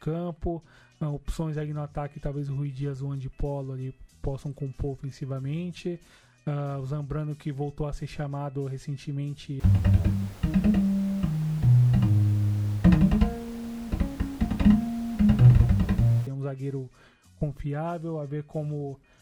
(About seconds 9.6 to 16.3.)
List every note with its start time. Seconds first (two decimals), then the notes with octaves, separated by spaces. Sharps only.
9.64 G2
9.75 E2
9.84 G2
9.94 E2
10.05 G2
10.43 D#3
10.54 G3
10.64 G#3
10.74 G3
11.23 D#3
11.62 B2
11.93 G2
12.02 G#2
12.84 E3
12.92 D#3
13.01 G3
13.11 G#3
13.21 A#3
13.92 B3
14.00 C#4
14.20 C#4
14.41 A#3
14.51 B3
14.60 C#4
14.65 G#3
14.70 A#3
15.19 G#3
15.29 C#3
15.39 B2
15.44 C#3
15.50 B2
15.55 G#2
15.59 A#2
15.69 G2
15.80 E2
15.89 G2
15.98 A#2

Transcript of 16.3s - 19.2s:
é um zagueiro confiável, a ver como